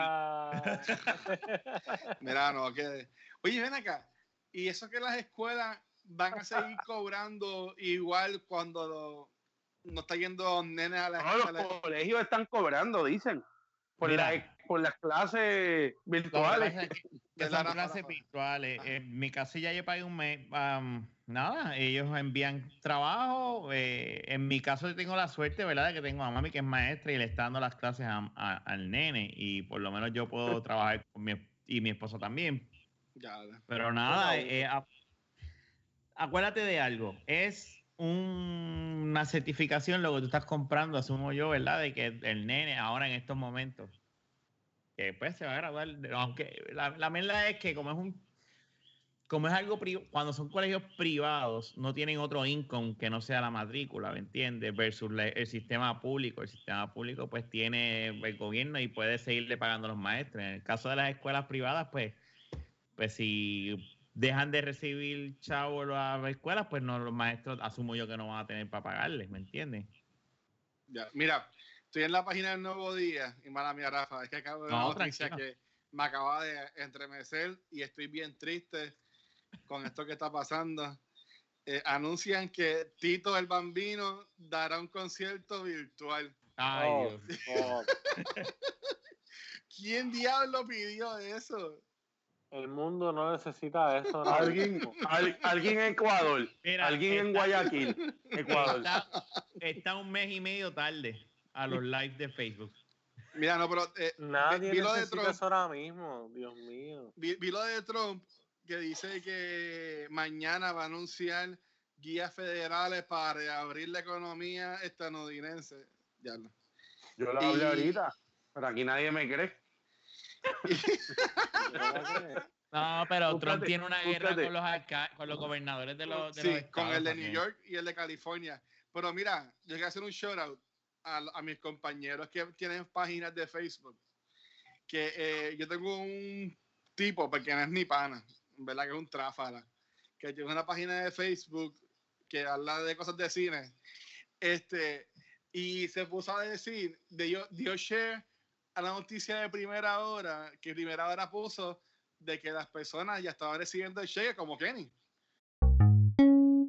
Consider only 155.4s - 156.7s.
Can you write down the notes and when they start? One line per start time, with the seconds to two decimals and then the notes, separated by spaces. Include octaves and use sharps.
155.62 C2
155.80 G#2
156.19 C#4